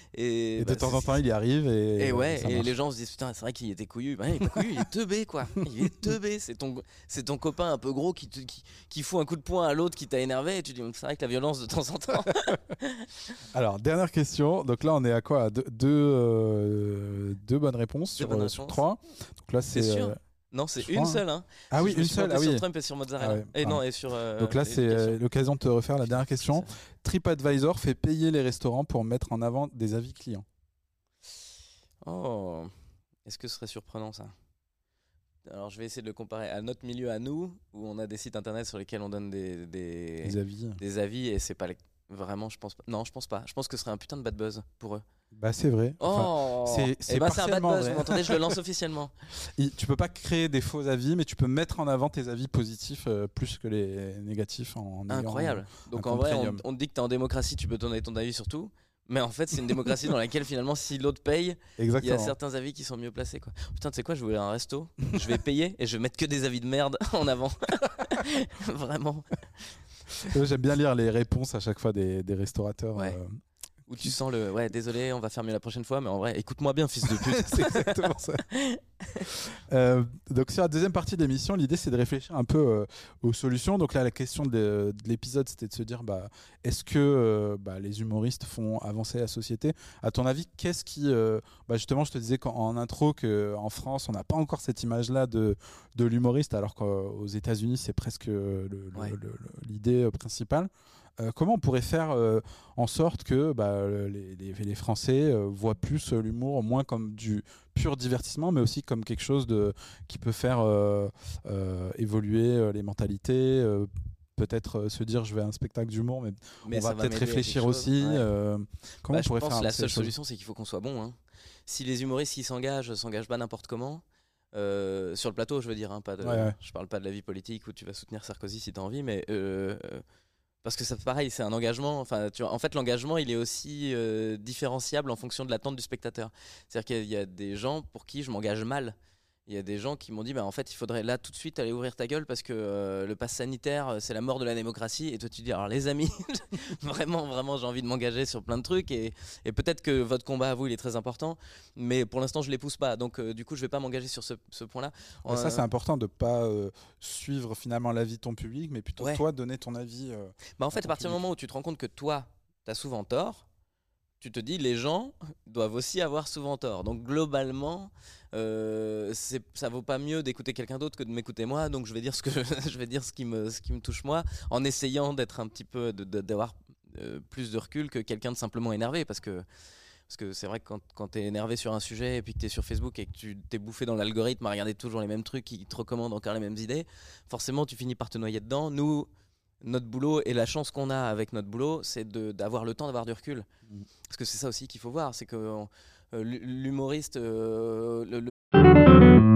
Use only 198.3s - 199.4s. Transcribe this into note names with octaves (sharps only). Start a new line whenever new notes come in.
E2 D3 F#3 G4
F#4
D4
E2 D3 F#3 C4
B3
A2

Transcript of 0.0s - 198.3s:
et, Et bah, de temps en temps, il y arrive et. et ouais, et les gens se disent putain, c'est vrai qu'il était couillu. Bah, il est couillu, il est teubé quoi. Il est teubé. C'est ton, c'est ton copain un peu gros qui, te- qui, qui fout un coup de poing à l'autre qui t'a énervé et tu dis c'est vrai que la violence de temps en temps. Alors, dernière question. Donc là, on est à quoi? Deux, deux, euh, deux bonnes réponses sur, bonnes euh, sur réponses. trois. Donc là, c'est. Non, c'est une crois, seule. Hein. Ah oui, une seule. Ah sur oui. Trump et sur Mozzarella. Ah ouais, Et non, pardon. et sur. euh, Donc là, c'est euh, l'occasion de te refaire la dernière question. TripAdvisor fait payer les restaurants pour mettre en avant des avis clients. Oh, est-ce que ce serait surprenant ça? Alors je vais essayer de le comparer à notre milieu à nous, où on a des sites internet sur lesquels on donne des, des, Des avis. des avis et c'est pas les- vraiment, je pense pas. Non, je pense pas. Je pense que ce serait un putain de bad buzz pour eux. Bah, c'est vrai. Enfin, Oh, c'est- Eh c'est ben, c'est un bad buzz. vrai. Vous m'entendez Je le lance officiellement. tu peux pas créer des faux avis, mais tu peux mettre en avant tes avis positifs euh, plus que les négatifs en, en Incroyable. Donc en vrai, on, te dit que t'es en démocratie, tu peux donner ton avis sur tout. Mais en fait, c'est une démocratie dans laquelle finalement, si l'autre paye, il y a certains avis qui sont mieux placés. Quoi. Putain, tu sais quoi Je ouvrir un resto, je vais payer et je vais mettre que des avis de merde en avant. Vraiment. J'aime bien lire les réponses à chaque fois des, des restaurateurs. Ouais. euh, Où tu sens le ouais, désolé, on va faire mieux la prochaine fois, mais en vrai, écoute-moi bien, fils de pute. c'est exactement ça. Euh, donc sur la deuxième partie de l'émission, l'idée c'est de réfléchir un peu euh, aux solutions. Donc là, la question de, l'épisode, c'était de se dire, bah, est-ce que euh, bah, les humoristes font avancer la société? À ton avis, qu'est-ce qui, bah, justement, je te disais en intro qu'en France, on n'a pas encore cette image-là de, de l'humoriste, alors qu'aux États-Unis, c'est presque l'idée principale. Euh, comment on pourrait faire euh, en sorte que bah, les, Français euh, voient plus l'humour moins comme du pur divertissement, mais aussi comme quelque chose de, qui peut faire évoluer les mentalités peut-être se dire je vais à un spectacle d'humour, mais, on va, peut-être réfléchir aussi. comment bah, on pourrait je pense faire La seule solution, c'est qu'il faut qu'on soit bon. Hein. Si les humoristes qui s'engagent, s'engagent pas n'importe comment. sur le plateau, je veux dire, hein, pas de, je parle pas de la vie politique où tu vas soutenir Sarkozy si tu as envie, mais parce que c'est pareil, c'est un engagement. Enfin, tu en fait, l'engagement, il est aussi euh, différenciable en fonction de l'attente du spectateur. C'est-à-dire qu'il y a des gens pour qui je m'engage mal il y a des gens qui m'ont dit bah en fait il faudrait là tout de suite aller ouvrir ta gueule parce que euh, le pass sanitaire euh, c'est la mort de la démocratie. Et toi tu dis alors les amis vraiment vraiment j'ai envie de m'engager sur plein de trucs et, et peut-être que votre combat à vous il est très important mais pour l'instant je les pousse pas. Donc euh, du coup je vais pas m'engager sur ce, ce point là ça c'est important de pas suivre finalement l'avis de ton public mais plutôt toi donner ton avis bah en fait à partir du moment où tu te rends compte que toi tu as souvent tort tu te dis les gens doivent aussi avoir souvent tort. Donc globalement, euh, ça vaut pas mieux d'écouter quelqu'un d'autre que de m'écouter moi. Donc je vais dire ce que je, vais dire ce qui me touche moi, en essayant d'être un petit peu d'avoir euh, plus de recul que quelqu'un de simplement énervé, parce que parce que c'est vrai que quand, quand tu es énervé sur un sujet et puis que tu es sur Facebook et que tu t'es bouffé dans l'algorithme à regarder toujours les mêmes trucs qui te recommandent encore les mêmes idées, forcément tu finis par te noyer dedans. Nous, notre boulot et la chance qu'on a avec notre boulot, c'est d'avoir le temps d'avoir du recul. Mm. Parce que c'est ça aussi qu'il faut voir, c'est que l'humoriste, euh,